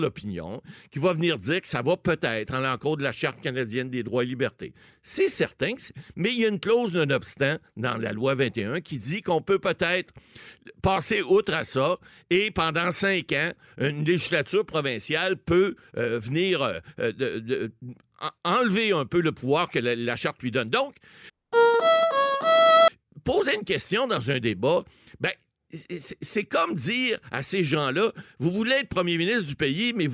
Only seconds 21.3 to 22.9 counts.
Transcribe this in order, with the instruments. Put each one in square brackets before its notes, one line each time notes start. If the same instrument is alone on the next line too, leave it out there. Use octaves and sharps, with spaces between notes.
[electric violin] A#4
E5
C#5
E5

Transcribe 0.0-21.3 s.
l'opinion, qui va venir dire que ça va peut-être en l'encontre de la Charte canadienne des droits et libertés. C'est certain, mais il y a une clause d'un obstant dans la loi 21 qui dit qu'on peut peut-être passer outre à ça et pendant cinq ans, une législature provinciale peut euh, venir euh, enlever un peu le pouvoir que la, la charte lui donne. Donc,